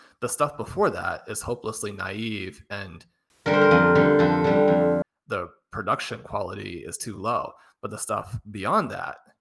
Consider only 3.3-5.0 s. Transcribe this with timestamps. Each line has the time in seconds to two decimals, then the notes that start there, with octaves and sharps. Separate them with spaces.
3.46 D3 G3 A#4
3.53 C5
3.61 A#4
3.71 F2
3.95 D3 G3
4.19 F2 A4
4.44 D3 G3
4.68 F2